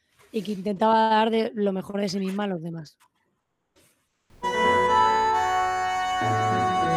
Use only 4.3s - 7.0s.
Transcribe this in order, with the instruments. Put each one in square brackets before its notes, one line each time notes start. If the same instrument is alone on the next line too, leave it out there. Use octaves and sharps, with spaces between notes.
[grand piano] F#3 [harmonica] B4
[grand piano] A3
F#2 F#3
[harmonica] A4
F#4
[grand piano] A2 A3
F#2 F#3
E3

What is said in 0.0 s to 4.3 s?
y que intentaba dar lo mejor de sí misma a los demás.